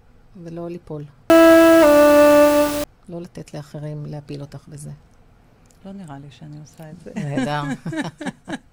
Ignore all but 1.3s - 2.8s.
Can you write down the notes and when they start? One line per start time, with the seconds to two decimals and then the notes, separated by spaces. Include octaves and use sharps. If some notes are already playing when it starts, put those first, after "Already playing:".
Already playing: E4
1.83 D4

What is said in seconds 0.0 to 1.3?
ולא ליפול.